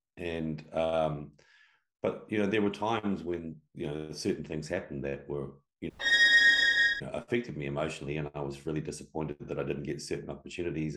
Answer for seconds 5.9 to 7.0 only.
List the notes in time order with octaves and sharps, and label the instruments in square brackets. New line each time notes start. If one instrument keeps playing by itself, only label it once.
[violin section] G#6 A#6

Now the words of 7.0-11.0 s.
know, affected me emotionally. And I was really disappointed that I didn't get certain opportunities.